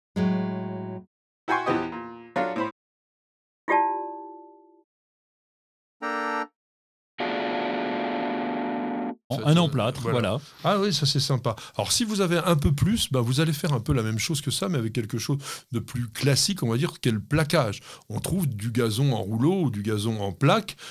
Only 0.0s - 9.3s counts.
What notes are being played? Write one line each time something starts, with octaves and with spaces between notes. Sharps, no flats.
A2 F#3 G#3
E4 F#4 G5 G#5 C6 C#6
E2 E3 F3 B3 G4 D#5
A#2
F#3 D4 F4 A4 F5
A2 C5 B5
E4 F4 G4 D5 A5
A#3 D4 A4 G5 A#5
A3 B3 D4 F4 F#4 G#4